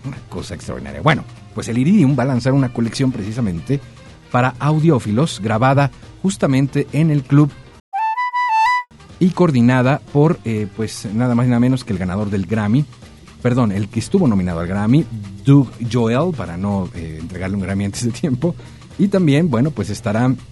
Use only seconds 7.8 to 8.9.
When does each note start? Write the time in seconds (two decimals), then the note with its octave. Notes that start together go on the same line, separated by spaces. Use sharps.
7.93 G5
7.98 A5
8.16 B5
8.32 B5
8.49 A5
8.66 B5